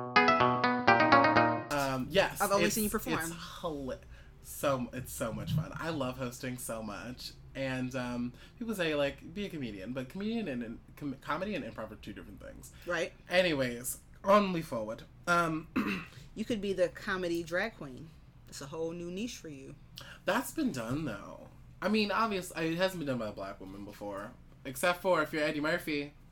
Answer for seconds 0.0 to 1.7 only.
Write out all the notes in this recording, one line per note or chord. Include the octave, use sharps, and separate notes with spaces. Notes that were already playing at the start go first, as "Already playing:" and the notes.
Already playing: B2
B3 G#4
E5
B2
B3
A#2 G4
D#4
A#2 C#4
D#4
A#2 D#4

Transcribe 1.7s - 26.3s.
Um, yes, I've only seen you perform. It's so it's so much fun. I love hosting so much, and um, people say like be a comedian, but comedian and, and com- comedy and improv are two different things. right? Anyways, only forward. Um, You could be the comedy drag queen. It's a whole new niche for you. that's been done though. I mean, obviously, it hasn't been done by a black woman before, except for if you're Eddie Murphy,